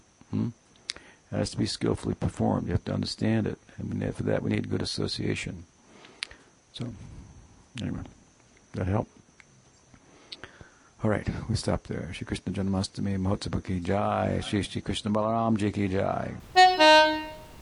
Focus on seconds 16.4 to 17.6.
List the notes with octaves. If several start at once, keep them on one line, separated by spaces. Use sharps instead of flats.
F#4
D#4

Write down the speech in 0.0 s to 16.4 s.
Hmm? It has to be skillfully performed. You have to understand it. and for that we need good association. So, anyway, that help? All right, we stop there. Shri Krishna Janmashtami mahotsavaki jai. Shri Shri Krishna Balaram ji jai.